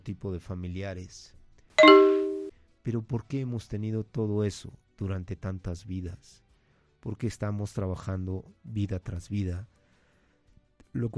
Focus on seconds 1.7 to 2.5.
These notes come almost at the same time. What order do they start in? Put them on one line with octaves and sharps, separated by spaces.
D#5 D#4 G4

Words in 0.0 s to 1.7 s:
tipo de familiares.